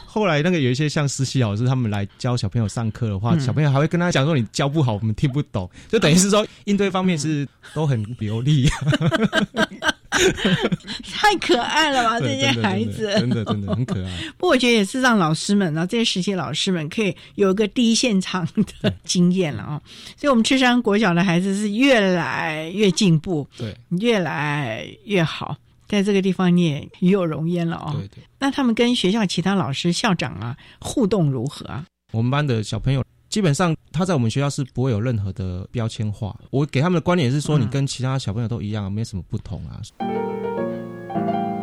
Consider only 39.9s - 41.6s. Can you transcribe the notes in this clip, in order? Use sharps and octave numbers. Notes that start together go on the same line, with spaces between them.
A#2 G3 G5
A4
A#4
A4
A#4
A#2 F3 C#5
G5
A2 E3 G3 F5
F5
G5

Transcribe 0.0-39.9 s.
后来那个有一些像实习老师，他们来教小朋友上课的话，小朋友还会跟他讲说：“你教不好，我们听不懂。”就等于是说应对方面是都很流利。太可爱了吧！这些孩子真的真的很可爱。不过我觉得也是让老师们啊，这些实习老师们可以有一个第一现场的经验了啊。所以，我们赤山国小的孩子是越来越进步，对，越来越好。在这个地方你也与有荣焉了哦。对对。那他们跟学校其他老师、校长啊互动如何啊？我们班的小朋友。基本上他在我们学校是不会有任何的标签化。我给他们的观点是说，你跟其他小朋友都一样，没什么不同啊。